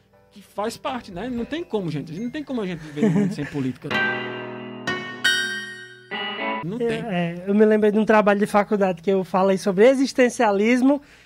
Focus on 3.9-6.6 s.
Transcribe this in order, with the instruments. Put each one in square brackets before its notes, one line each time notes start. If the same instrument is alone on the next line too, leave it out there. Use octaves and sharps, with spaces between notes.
[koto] B2 G4 [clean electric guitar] G#3 B3 D#4
[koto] F#4
[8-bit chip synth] F#6 G6 A#6
[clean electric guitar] G3 G#3 G#4
A3 C#4 E4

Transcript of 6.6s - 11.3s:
Não tem. É, eu me lembrei de um trabalho de faculdade que eu falei sobre existencialismo